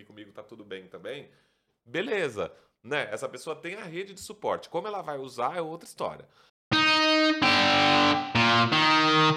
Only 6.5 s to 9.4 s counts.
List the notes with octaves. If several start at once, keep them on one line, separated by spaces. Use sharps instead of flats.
D#4
D3 G4
A#2
D#3